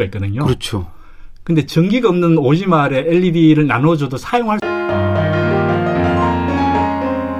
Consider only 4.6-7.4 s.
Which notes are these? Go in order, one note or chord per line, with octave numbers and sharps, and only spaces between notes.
G#3 F4
G2 D#4
D#3 D#4
F4
A#3
G4
F3 F5
D#5
F2
F5
C6
A#3 A#5
C#4
G#5
G#3 A#5
C4